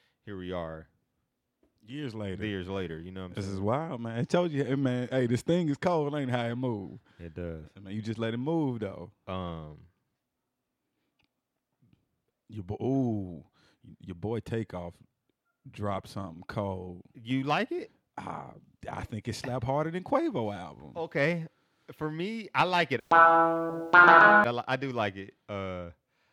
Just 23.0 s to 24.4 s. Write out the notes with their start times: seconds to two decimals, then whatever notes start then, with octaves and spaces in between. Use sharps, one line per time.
23.11 E3
23.93 F3
24.08 E3
24.21 G#3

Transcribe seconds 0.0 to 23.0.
here we are, years later. years later. You know what I'm This saying? is wild, man. I told you, hey, man. Hey, this thing is cold. Ain't how it move. It does. I mean, you just let it move though. Um, Your boy, ooh, your boy Takeoff dropped something cold. you like it? Ah, I think it slapped harder than Quavo album. Okay. For me, I like it.